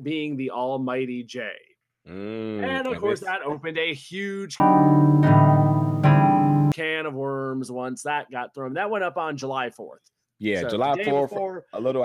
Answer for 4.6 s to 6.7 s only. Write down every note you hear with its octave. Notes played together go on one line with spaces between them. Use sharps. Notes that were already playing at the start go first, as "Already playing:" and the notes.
Already playing: D3 F#3 B3 D#4 G4
A2 E3 G3 B3 D#4
D3 G3 C4 E4 G#4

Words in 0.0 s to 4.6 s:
being the almighty Jay. Mm, and of course, that opened a huge